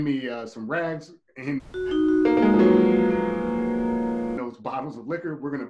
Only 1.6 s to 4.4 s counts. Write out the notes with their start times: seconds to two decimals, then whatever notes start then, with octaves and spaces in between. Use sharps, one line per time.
1.74 F#4
1.91 D#4
2.08 F#4
2.25 A#3 F#4
2.37 A#3
2.42 G#3 D#4
2.54 F3
2.59 F#3 B4
2.77 A#3
2.93 F#4
3.11 A#3